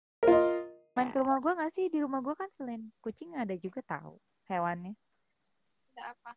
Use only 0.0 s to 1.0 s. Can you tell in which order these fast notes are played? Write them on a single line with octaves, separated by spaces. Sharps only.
A#4 F4 D#5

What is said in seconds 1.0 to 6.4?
main ke rumah gua gak sih? Di rumah gua kan selain kucing ada juga tahu hewannya. Ada apa?